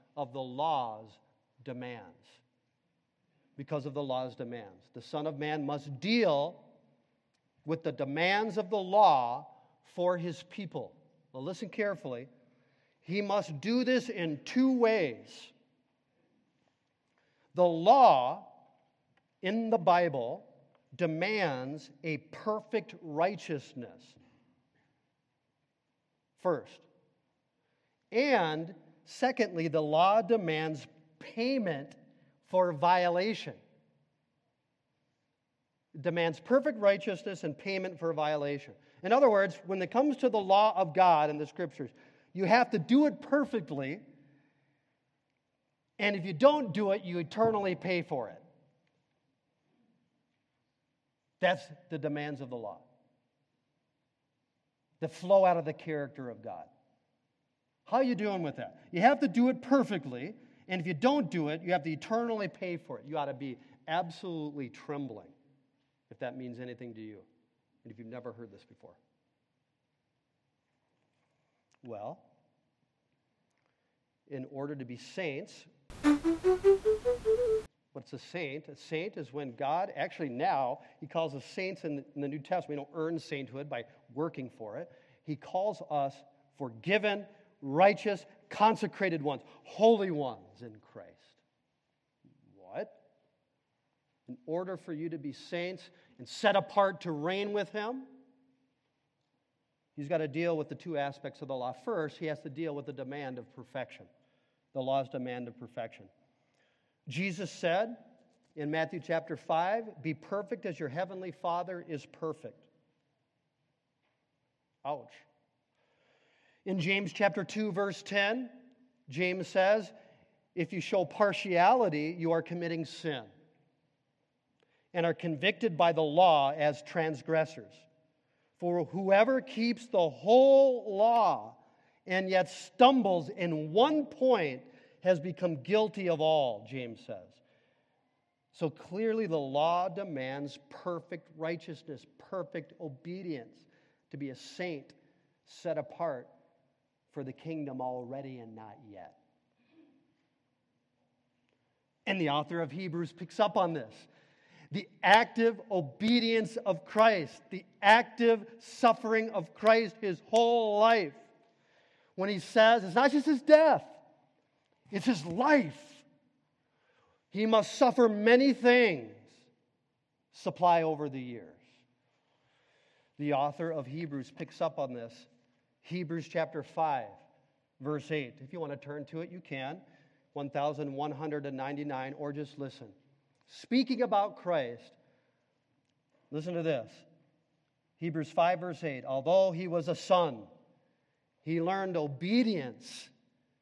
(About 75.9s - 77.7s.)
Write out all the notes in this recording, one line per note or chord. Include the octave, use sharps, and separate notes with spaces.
D4
E4
F#4
G4
A4
B4
A4
B4
A4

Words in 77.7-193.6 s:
what's a saint? A saint is when God, actually now, He calls us saints in the New Testament. We don't earn sainthood by working for it. He calls us forgiven, righteous, consecrated ones, holy ones in Christ. In order for you to be saints and set apart to reign with Him, He's got to deal with the two aspects of the law. First, He has to deal with the demand of perfection, the law's demand of perfection. Jesus said in Matthew chapter 5, Be perfect as your heavenly Father is perfect. Ouch. In James chapter 2 verse 10, James says, if you show partiality, you are committing sin and are convicted by the law as transgressors. For whoever keeps the whole law and yet stumbles in one point has become guilty of all, James says. So clearly, the law demands perfect righteousness, perfect obedience to be a saint set apart for the kingdom already and not yet. And the author of Hebrews picks up on this. The active obedience of Christ, the active suffering of Christ his whole life. When he says it's not just his death, it's his life. He must suffer many things, supply over the years. The author of Hebrews picks up on this Hebrews chapter 5, verse 8. If you want to turn to it, you can. 1199, or just listen. Speaking about Christ, listen to this Hebrews 5, verse 8. Although he was a son, he learned obedience